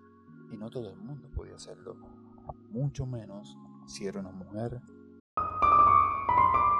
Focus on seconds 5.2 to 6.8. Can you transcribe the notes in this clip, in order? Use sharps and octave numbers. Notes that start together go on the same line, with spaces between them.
D#6
D6
D#6
D6
C#6
B5
C6
D6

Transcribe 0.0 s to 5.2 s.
Y no todo el mundo podía hacerlo. Mucho menos si era una mujer